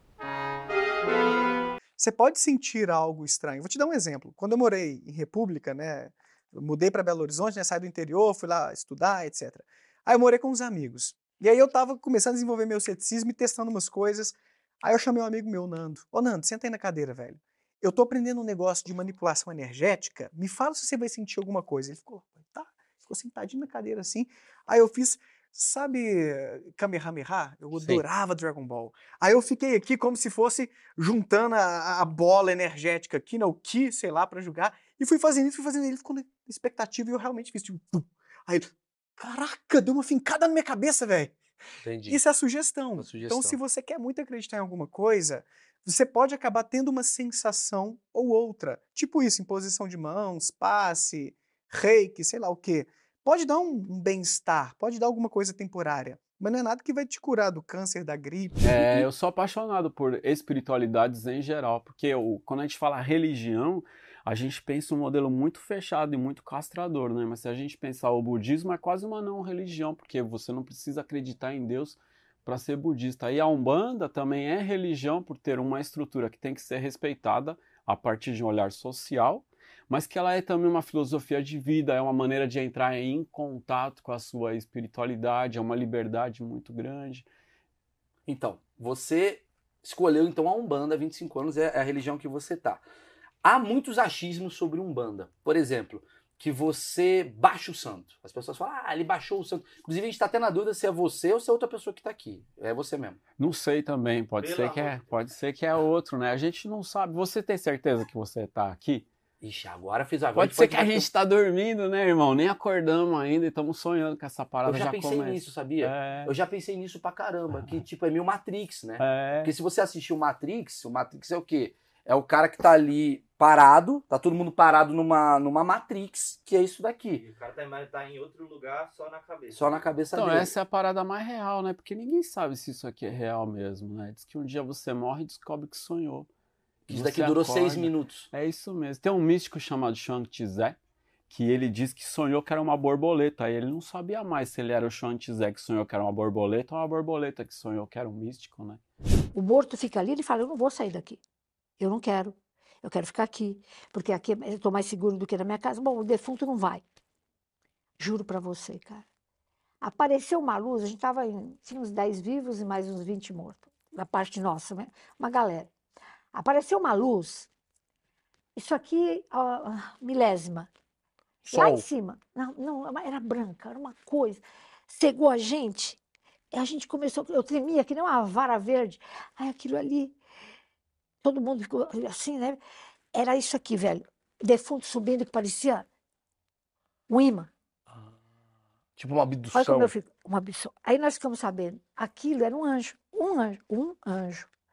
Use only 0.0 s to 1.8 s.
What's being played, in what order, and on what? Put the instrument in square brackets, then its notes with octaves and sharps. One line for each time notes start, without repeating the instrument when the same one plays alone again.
[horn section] C#3 D#4 G#4
[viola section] G4 G#4 F5 [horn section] D#5
[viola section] F3 F5 [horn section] B3 [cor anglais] A4
[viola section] G4 [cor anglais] B4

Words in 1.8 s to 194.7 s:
você pode sentir algo estranho. Vou te dar um exemplo. Quando eu morei em República, né, mudei para Belo Horizonte, né, saí do interior, fui lá estudar, etc. Aí eu morei com uns amigos. E aí eu estava começando a desenvolver meu ceticismo e testando umas coisas. Aí eu chamei um amigo meu, Nando. Ô, Nando, senta aí na cadeira, velho. Eu tô aprendendo um negócio de manipulação energética. Me fala se você vai sentir alguma coisa. Ele ficou, tá. Ficou sentadinho na cadeira assim. Aí eu fiz, sabe, Kamehameha? Eu Sim. adorava Dragon Ball. Aí eu fiquei aqui como se fosse juntando a, a bola energética aqui, né, o Ki, sei lá, pra jogar. E fui fazendo isso, fui fazendo Ele ficou na expectativa e eu realmente fiz, tipo, pum. Aí, ele, caraca, deu uma fincada na minha cabeça, velho. Entendi. Isso é a sugestão. Uma Então, sugestão. se você quer muito acreditar em alguma coisa, você pode acabar tendo uma sensação ou outra. Tipo isso, imposição de mãos, passe, reiki, sei lá o quê. Pode dar um, um bem-estar, pode dar alguma coisa temporária. Mas não é nada que vai te curar do câncer, da gripe. É, eu sou apaixonado por espiritualidades em geral, porque o- quando a gente fala religião, a gente pensa um modelo muito fechado e muito castrador, né? Mas se a gente pensar o budismo, é quase uma não religião, porque você não precisa acreditar em Deus para ser budista. E a Umbanda também é religião por ter uma estrutura que tem que ser respeitada a partir de um olhar social, mas que ela é também uma filosofia de vida, é uma maneira de entrar em contato com a sua espiritualidade, é uma liberdade muito grande. Então, você escolheu então a Umbanda, 25 anos é a religião que você tá. Há muitos achismos sobre Umbanda. Por exemplo, que você baixa o santo. As pessoas falam, ah, ele baixou o santo. Inclusive, a gente tá até na dúvida se é você ou se é outra pessoa que tá aqui. É você mesmo. Não sei também, pode ser que é, pode ser que é outro, né? A gente não sabe. Você tem certeza que você tá aqui? Ixi, agora fiz a Pode ser que a gente tá dormindo, né, irmão? Nem acordamos ainda e estamos sonhando com essa Eu parada já, já, pensei começa. nisso, sabia? É, Eu já pensei nisso pra caramba. Que tipo, é meio Matrix, né? é. Porque se você assistir o Matrix, o Matrix é o quê? É o cara que tá ali parado, tá todo mundo parado numa, numa Matrix, que é isso daqui. E o cara tá, tá em outro lugar só na cabeça. Só na cabeça Então, dele. essa é a parada mais real, né? Porque ninguém sabe se isso aqui é real mesmo, né? Diz que um dia você morre e descobre que sonhou. Que isso daqui durou acorda. seis minutos. É isso mesmo. Tem um místico chamado Chuang Tze, que ele diz que sonhou que era uma borboleta. Aí ele não sabia mais se ele era o Chuang Tze que sonhou que era uma borboleta ou uma borboleta que sonhou que era um místico, né? O morto fica ali, ele fala: Eu não vou sair daqui. Eu não quero. Eu quero ficar aqui. Porque aqui eu estou mais seguro do que na minha casa. Bom, o defunto não vai. Juro para você, cara. Apareceu uma luz, a gente tava em, tinha uns 10 vivos e mais uns 20 mortos. Da parte nossa, né? Uma galera. Apareceu uma luz. Isso aqui, ó, milésima. Lá em cima. Não, não, era branca, era uma coisa. Cegou a gente. A gente começou, eu tremia que nem uma vara verde. Aí aquilo ali, todo mundo ficou assim, né? Era isso aqui, velho. Defunto subindo que parecia um imã. Tipo uma Olha abdução. como eu fico, uma absurdo. Aí nós ficamos sabendo, aquilo era um anjo, um anjo, um anjo,